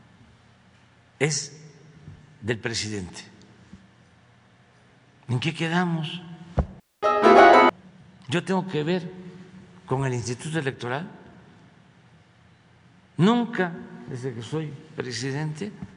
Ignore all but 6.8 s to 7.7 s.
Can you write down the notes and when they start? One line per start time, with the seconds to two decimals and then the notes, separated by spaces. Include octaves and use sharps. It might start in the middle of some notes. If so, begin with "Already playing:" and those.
7.03 G#4 D#5 E6
7.22 A3 B3 E4 F4 G4 A4
7.35 F4 G#4 C#5 D#5 E5 F#5
7.53 C4 F4 A5 B5 E6